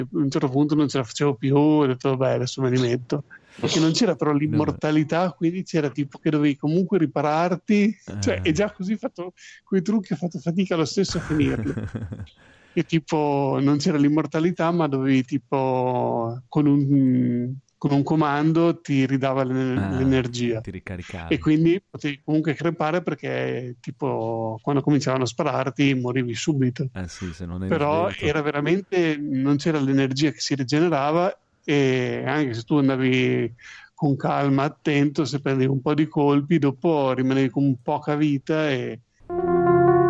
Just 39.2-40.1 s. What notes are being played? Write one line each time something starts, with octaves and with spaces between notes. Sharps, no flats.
F2 F4
F#4
F2 F4
C#3 F#4
F4
C#3
F#4